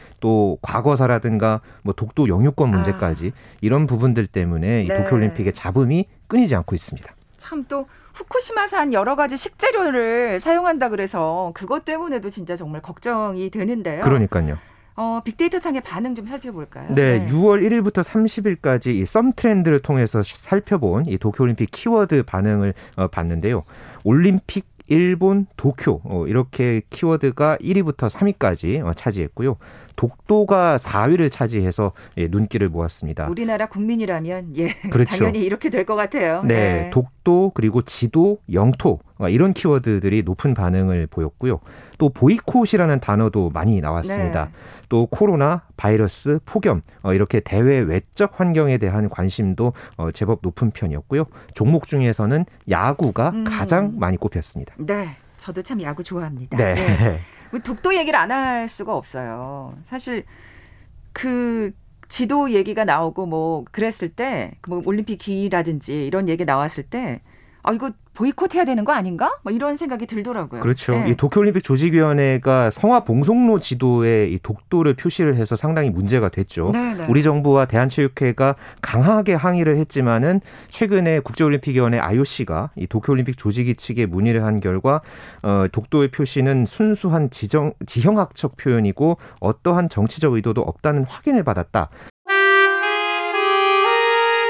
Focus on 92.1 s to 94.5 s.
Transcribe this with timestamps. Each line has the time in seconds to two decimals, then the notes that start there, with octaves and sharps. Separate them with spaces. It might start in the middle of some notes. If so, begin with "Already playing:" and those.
92.28 F4 G4
92.82 G#4
93.33 G4 G#4
93.85 A#4